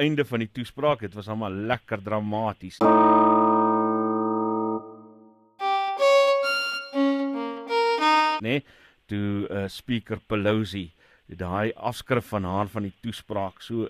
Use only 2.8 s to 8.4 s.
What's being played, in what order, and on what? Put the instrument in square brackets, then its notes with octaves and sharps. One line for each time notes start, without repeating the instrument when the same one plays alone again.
[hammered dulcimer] A2 D#4
[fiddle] G4
C#5
F6
C#4
A#3
A#4
D#4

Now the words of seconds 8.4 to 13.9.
né? Nee? Toe uh, speaker Pelosi daai afskrif van haar van die toespraak so